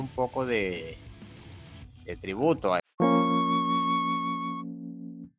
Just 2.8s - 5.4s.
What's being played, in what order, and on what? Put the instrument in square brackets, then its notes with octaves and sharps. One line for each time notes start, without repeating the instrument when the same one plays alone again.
[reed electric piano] F3 A#3 C#4 [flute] C#6